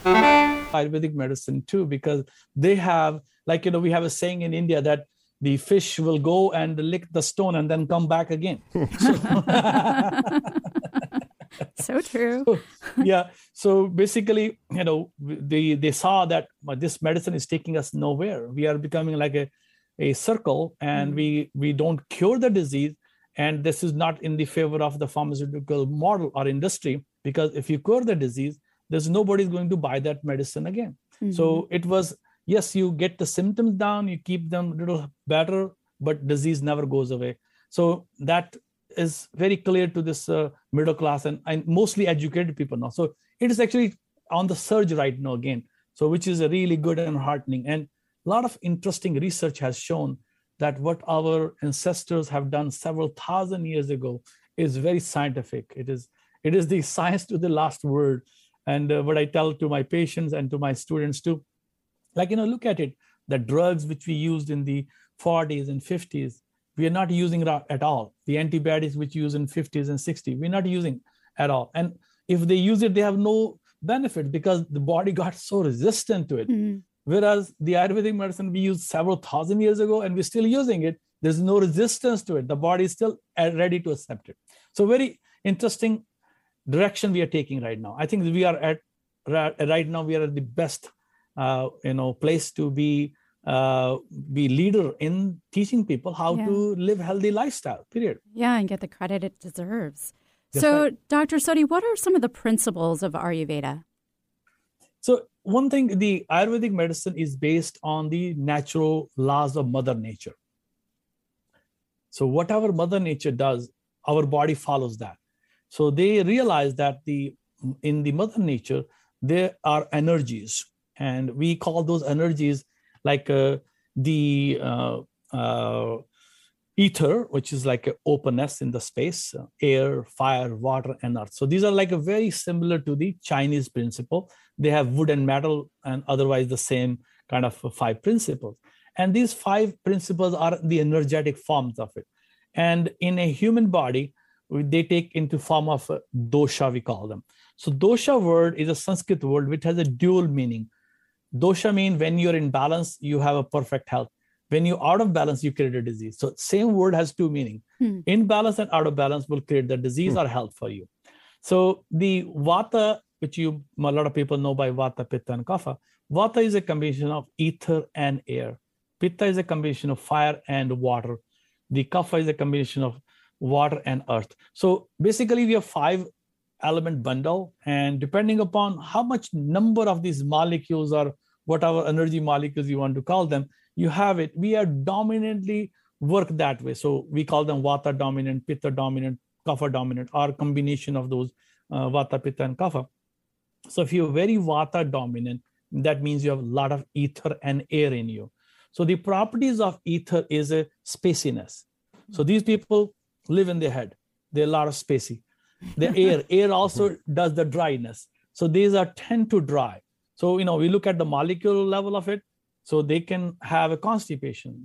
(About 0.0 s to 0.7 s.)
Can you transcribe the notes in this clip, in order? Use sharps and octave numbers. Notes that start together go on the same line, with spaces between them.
F#3
A3
D4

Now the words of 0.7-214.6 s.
ayurvedic medicine too because they have like you know we have a saying in india that the fish will go and lick the stone and then come back again. so true. So, yeah. So basically you know they they saw that this medicine is taking us nowhere. We are becoming like a a circle and mm. we we don't cure the disease. And this is not in the favor of the pharmaceutical model or industry because if you cure the disease there's nobody's going to buy that medicine again. Mm-hmm. so it was yes you get the symptoms down you keep them a little better but disease never goes away. So that is very clear to this uh, middle class and, and mostly educated people now so it is actually on the surge right now again so which is a really good and heartening and a lot of interesting research has shown that what our ancestors have done several thousand years ago is very scientific. It is it is the science to the last word. And uh, what I tell to my patients and to my students too, like you know, look at it. The drugs which we used in the 40s and 50s, we are not using it at all. The antibiotics which use in 50s and 60s, we're not using at all. And if they use it, they have no benefit because the body got so resistant to it. Mm-hmm. Whereas the Ayurvedic medicine we used several thousand years ago and we're still using it, there's no resistance to it. The body is still ready to accept it. So, very interesting direction we are taking right now. I think we are at right now we are at the best uh, you know place to be uh, be leader in teaching people how yeah. to live healthy lifestyle. Period. Yeah, and get the credit it deserves. so, right. Dr. Sodhi, what are some of the principles of Ayurveda? So one thing, the Ayurvedic medicine is based on the natural laws of Mother Nature. So whatever Mother Nature does, our body follows that. So they realize that the in the Mother Nature there are energies, and we call those energies like uh, the uh, uh, ether, which is like openness in the space, air, fire, water, and earth. So these are like a very similar to the Chinese principle. They have wood and metal, and otherwise the same kind of five principles. And these five principles are the energetic forms of it. And in a human body, they take into form of dosha, we call them. So dosha word is a Sanskrit word which has a dual meaning. Dosha mean when you're in balance, you have a perfect health. When you're out of balance, you create a disease. So same word has two meaning. Hmm. In balance and out of balance will create the disease hmm. or health for you. So the Vata, which you a lot of people know by Vata, Pitta, and Kapha, Vata is a combination of ether and air. Pitta is a combination of fire and water. The Kapha is a combination of water and earth. So basically, we have five element bundle, and depending upon how much number of these molecules or whatever energy molecules you want to call them, you have it. We are dominantly work that way. So we call them Vata dominant, Pitta dominant, Kapha dominant, or combination of those uh, Vata, Pitta, and Kapha. So if you're very Vata dominant, that means you have a lot of ether and air in you. So the properties of ether is a spaciness. So these people live in their head. They're a lot of spacey. The air, air also does the dryness. So these are tend to dry. So you know, we look at the molecular level of it. So they can have a constipation.